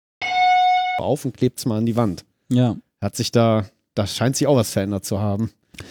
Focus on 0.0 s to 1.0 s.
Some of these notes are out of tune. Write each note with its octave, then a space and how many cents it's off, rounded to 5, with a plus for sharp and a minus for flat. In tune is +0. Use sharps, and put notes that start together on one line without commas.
F#5 -20